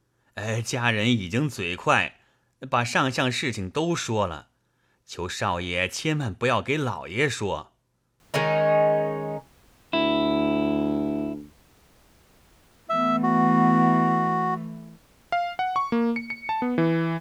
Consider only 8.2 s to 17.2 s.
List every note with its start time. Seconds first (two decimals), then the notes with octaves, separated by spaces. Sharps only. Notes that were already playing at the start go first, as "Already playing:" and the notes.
8.34 D#3 G#3 C#4 D#4
9.93 D2 E4
12.89 E3 A3 B3 E5
13.23 F#4
15.32 F5
15.59 F#5
15.76 C#6
15.92 A#3
16.16 C#7
16.30 C#7
16.49 A5
16.62 B3
16.78 E3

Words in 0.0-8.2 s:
哎，家人已经嘴快，把上项事情都说了，求少爷千万不要给老爷说。